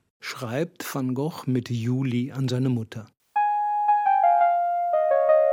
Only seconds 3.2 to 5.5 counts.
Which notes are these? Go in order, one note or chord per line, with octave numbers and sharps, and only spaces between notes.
G#5
G#5
G5
F5
F5
D#5
C#5
D#5